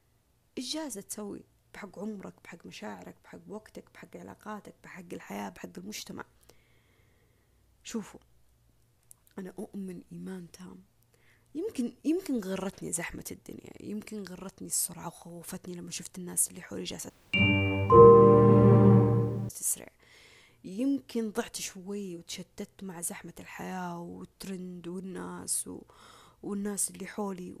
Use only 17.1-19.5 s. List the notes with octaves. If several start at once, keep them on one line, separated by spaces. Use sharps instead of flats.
G2 D7 F7
D2 A#2 G3 F4 A#4 C6